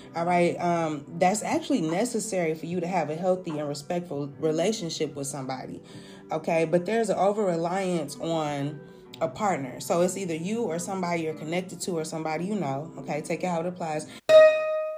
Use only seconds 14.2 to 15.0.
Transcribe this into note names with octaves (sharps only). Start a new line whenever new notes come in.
D#5